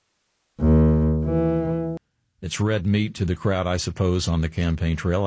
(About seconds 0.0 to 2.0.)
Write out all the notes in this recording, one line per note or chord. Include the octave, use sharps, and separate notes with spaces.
D#2
E3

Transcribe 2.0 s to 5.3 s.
It's red meat to the crowd, I suppose, on the campaign trail.